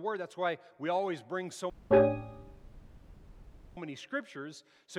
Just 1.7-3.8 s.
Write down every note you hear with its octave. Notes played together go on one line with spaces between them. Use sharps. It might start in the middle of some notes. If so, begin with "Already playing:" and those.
A2 C#4 D4 G4 G#5 D#6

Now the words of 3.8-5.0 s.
many scriptures, so